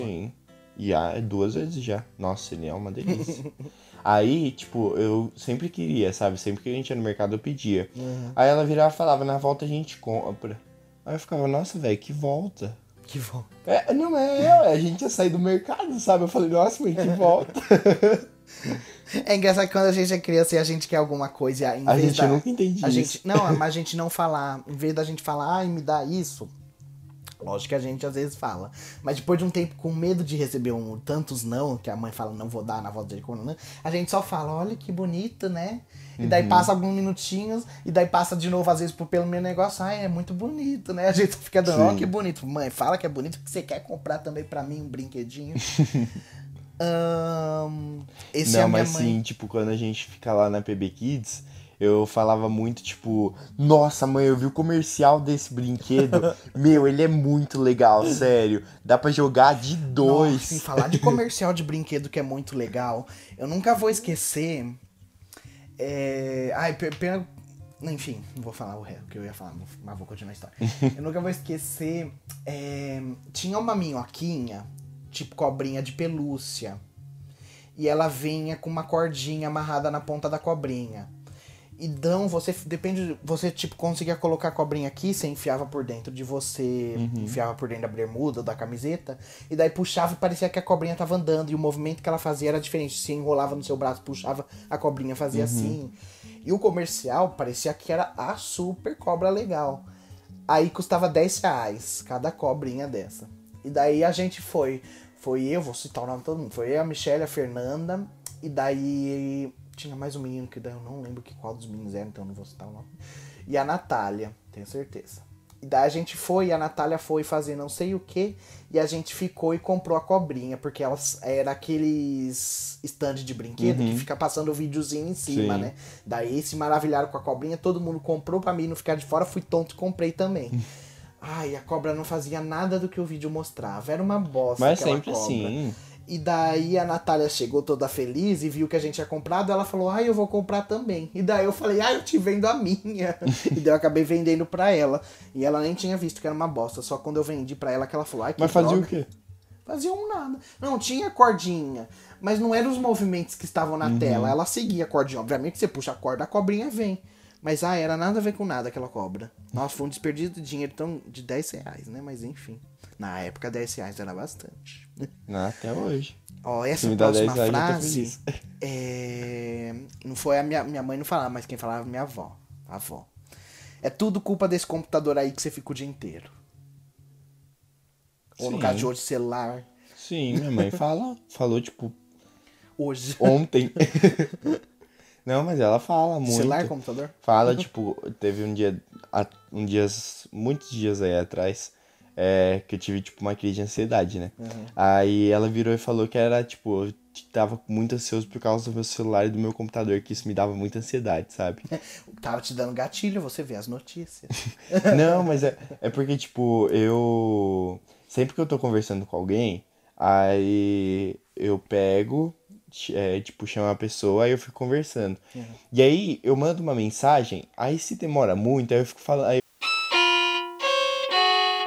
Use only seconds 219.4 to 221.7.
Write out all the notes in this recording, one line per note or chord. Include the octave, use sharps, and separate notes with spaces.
E6
F4 B5
C5 C#5
F#4 G#4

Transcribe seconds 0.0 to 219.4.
Sim. Já, duas vezes já. Nossa, ele é uma delícia. Aí, tipo, eu sempre queria, sabe? Sempre que a gente ia no mercado eu pedia. Uhum. Aí ela virava e falava, na volta a gente compra. Aí eu ficava, nossa, velho, que volta. Que bom. É, não é, a gente ia sair do mercado, sabe? Eu falei, nossa, mãe, que volta. É engraçado que quando a gente é criança e a gente quer alguma coisa, em A gente da, nunca entende a isso. Gente, não, mas a gente não falar, em vez da gente falar, ai, me dá isso. Lógico que a gente às vezes fala. Mas depois de um tempo com medo de receber um, tantos não, que a mãe fala, não vou dar na voz dele, como não, a gente só fala, olha que bonito, né? E daí passa alguns minutinhos, e daí passa de novo, às vezes, por pelo meu negócio, ai, é muito bonito, né? A gente fica dando, ó, Sim. que bonito. Mãe, fala que é bonito, porque você quer comprar também pra mim um brinquedinho. Ahn, esse é não, minha mas mãe. sim, tipo, quando a gente fica lá na PB Kids, eu falava muito, tipo, nossa, mãe, eu vi o comercial desse brinquedo. Meu, ele é muito legal, sério. Dá pra jogar de dois. Nossa, falar de comercial de brinquedo que é muito legal. Eu nunca vou esquecer. É... Ai, pe- pena. Enfim, não vou falar o resto que eu ia falar, mas vou continuar a história. eu nunca vou esquecer. é, Tinha uma minhoquinha, tipo cobrinha de pelúcia. E ela vinha com uma cordinha amarrada na ponta da cobrinha. Então, você depende, você tipo conseguia colocar a cobrinha aqui, você enfiava por dentro de você, enfiava por dentro da bermuda da camiseta, e daí puxava e parecia que a cobrinha tava andando, e o movimento que ela fazia era diferente. Se enrolava no seu braço, puxava, a cobrinha fazia assim. E o comercial parecia que era a super cobra legal. Aí custava 10 reais cada cobrinha dessa. E daí a gente foi. Foi eu, vou citar o nome de todo mundo. Foi eu, a Michelle, a Fernanda. E daí tinha mais um menino que daí eu não lembro que qual dos meninos era, então não vou citar o nome. E a Natália, tenho certeza. E daí a gente foi, e a Natália foi fazer não sei o que, e a gente ficou e comprou a cobrinha, porque elas era aqueles stand de brinquedo que fica passando o videozinho em cima, Sim. né? Daí se maravilharam com a cobrinha, todo mundo comprou pra mim não ficar de fora, fui tonto e comprei também. Ai, a cobra não fazia nada do que o vídeo mostrava. Era uma bosta. Mas aquela sempre cobra. assim. E daí a Natália chegou toda feliz e viu que a gente tinha comprado. Ela falou, ai, eu vou comprar também. E daí eu falei, ai, eu te vendo a minha. e daí eu acabei vendendo pra ela. E ela nem tinha visto que era uma bosta. Só quando eu vendi pra ela que ela falou, ai, que Mas fazia droga. o quê? Fazia um nada. Não, tinha cordinha. Mas não eram os movimentos que estavam Uhum. na tela. Ela seguia a cordinha. Obviamente, você puxa a corda, a cobrinha vem. Mas, ah, era nada a ver com nada aquela cobra. Nossa, foi um desperdício de dinheiro tão, de 10 reais, né? Mas enfim. Na época, 10 reais era bastante. Até hoje. Ó, essa me dá 10 próxima reais, frase. É... Não foi a minha, minha mãe não falava, mas quem falava minha avó. A avó. É tudo culpa desse computador aí que você fica o dia inteiro. Ou no Sim. caso de hoje, celular. Sim, minha mãe fala, falou, tipo, Hoje. ontem. Não, mas ela fala muito. Celular, computador? Fala, tipo, teve um dia, um dias, muitos dias aí atrás, é, que eu tive, tipo, uma crise de ansiedade, né? Aí ela virou e falou que era, tipo, eu tava muito ansioso por causa do meu celular e do meu computador, que isso me dava muita ansiedade, sabe? Tava te dando gatilho, você vê as notícias. Não, mas é, é porque, tipo, eu. Sempre que eu tô conversando com alguém, aí eu pego, é, tipo, chamo a pessoa, aí eu fico conversando. E aí eu mando uma mensagem, aí se demora muito, aí eu fico falando, aí